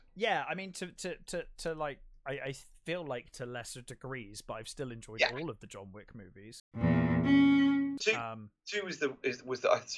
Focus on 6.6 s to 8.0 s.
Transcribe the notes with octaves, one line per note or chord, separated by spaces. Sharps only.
E2 A#2
C#4